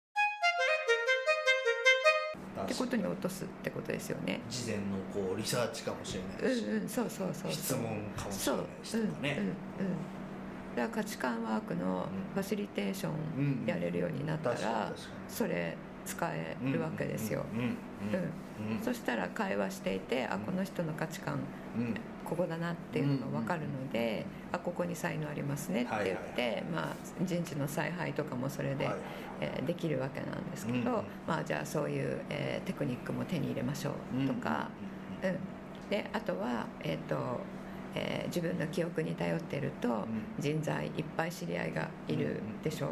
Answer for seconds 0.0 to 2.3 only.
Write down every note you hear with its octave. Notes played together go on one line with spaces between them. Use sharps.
G#5
F5
C5
D#5
A#4
C5
D#5
C5
A#4
C5
D#5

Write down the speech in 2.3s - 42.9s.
どってことに落とすってことですよね。事前のこうリサーチかもしれないし、うんうん。そうそうそう質問かもしれないしとかね、う。ん。うん。うん。だから価値観ワークのうん。ファシリテーショうんンやれるようになったらそれ使えにるわけですよ、うんうんうんうんそしたら会話していてあうん。この人の価値観うん。ここだなっていうのが分かるので、あここに才能ありますねって言って、まあ、人事の采配とかもそれで、はい。はいえーできるわけなんですけど、うんまあ、じゃあそういう、えーテクニックも手に入れましょうとか、うん。うん。であとは、えーとえー自分の記憶に頼ってると、うん。人材いっぱい知り合いがいるでしょ、う。